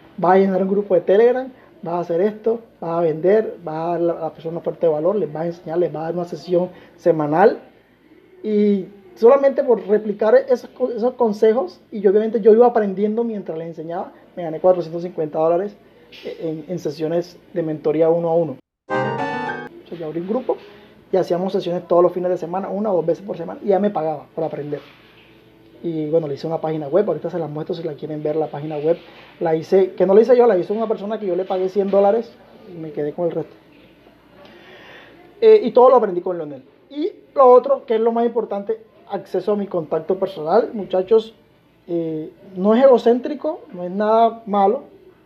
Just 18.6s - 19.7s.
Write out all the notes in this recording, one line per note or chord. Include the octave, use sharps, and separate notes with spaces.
C3 G#3 D#4 G4 C5
A2 D#3 D4 A#5
C#4 B4 F#5 A5
B3
F#4 G#5 G6